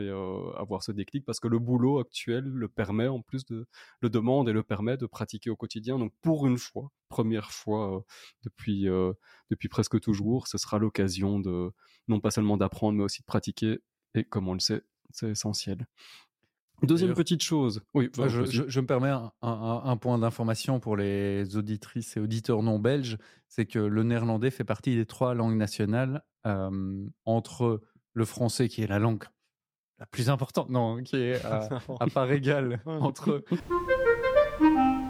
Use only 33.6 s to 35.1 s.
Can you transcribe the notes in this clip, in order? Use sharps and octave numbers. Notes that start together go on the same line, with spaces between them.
F4
C5
A#4
C5
D5
D#4
C4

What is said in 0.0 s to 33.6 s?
et euh, avoir ce déclic parce que le boulot actuel le permet en plus de le demande et le permet de pratiquer au quotidien. Donc pour une fois, première fois euh, depuis depuis presque toujours, ce sera l'occasion de non pas seulement d'apprendre mais aussi de pratiquer et comme on le sait, c'est essentiel. Deuxième petite chose. Oui, je, je- je me permets un, un- un point d'information pour les auditrices et auditeurs non belges, c'est que le néerlandais fait partie des trois langues nationales euh, entre le français qui est la langue la plus importante, non, qui est à, à part égale entre